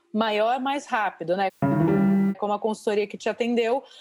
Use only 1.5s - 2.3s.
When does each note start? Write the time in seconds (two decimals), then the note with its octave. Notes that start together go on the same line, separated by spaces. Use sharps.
1.62 C#3
1.72 D#3
1.80 E3
1.88 G3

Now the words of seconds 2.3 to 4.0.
Como a consultoria que te atendeu,